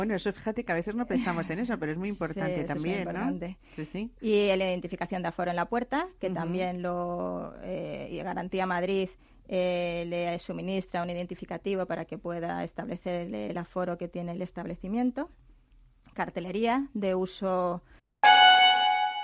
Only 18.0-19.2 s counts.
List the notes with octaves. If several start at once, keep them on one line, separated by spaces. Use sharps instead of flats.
F#5 G#5